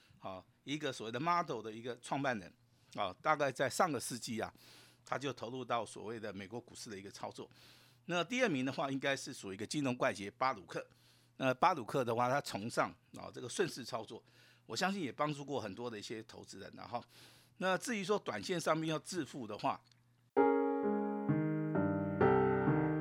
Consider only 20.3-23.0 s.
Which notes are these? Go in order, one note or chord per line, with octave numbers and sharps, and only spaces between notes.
C#4 G#4 A#4
G#3
D#3
G2
C2 G4 A4
D#3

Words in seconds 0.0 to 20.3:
啊一个所谓的 model 的一个创办人 啊，大概在上个世纪啊，他就投入到所谓的美国股市的一个操作。那第二名的话，应该是属于一个金融怪杰巴鲁克。那巴鲁克的话，他崇尚啊这个顺势操作，我相信也帮助过很多的一些投资人。然后，那至于说短线上面要致富的话，